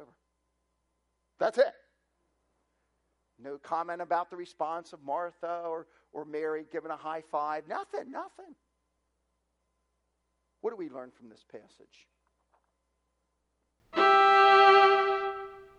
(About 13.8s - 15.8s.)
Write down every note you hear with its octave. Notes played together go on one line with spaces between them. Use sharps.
G4 E5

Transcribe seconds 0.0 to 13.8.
over. That's it. No comment about the response of Martha or, or Mary giving a high five. Nothing, nothing. What do we learn from this passage?